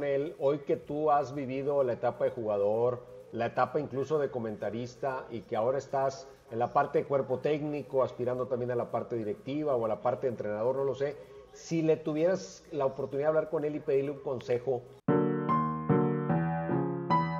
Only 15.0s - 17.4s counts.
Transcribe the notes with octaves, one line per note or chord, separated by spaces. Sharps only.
D3 F#3 A#3
D#2 C6
D3 F#3 A#3
E2
C#3 F3
E2 B5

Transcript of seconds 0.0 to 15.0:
él, hoy que tú has vivido la etapa de jugador, la etapa incluso de comentarista y que ahora estás en la parte de cuerpo técnico, aspirando también a la parte directiva o a la parte de entrenador, no lo sé, si le tuvieras la oportunidad de hablar con él y pedirle un consejo